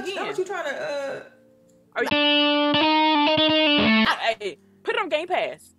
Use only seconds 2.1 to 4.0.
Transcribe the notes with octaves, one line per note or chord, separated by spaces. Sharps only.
D4
D4
D#4
D4
D#4
D#4
D#4
D4
G#3
A3